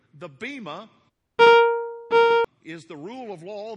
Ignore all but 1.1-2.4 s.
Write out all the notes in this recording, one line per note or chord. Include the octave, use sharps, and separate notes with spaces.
A#4
A#4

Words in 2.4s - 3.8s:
is the rule of law.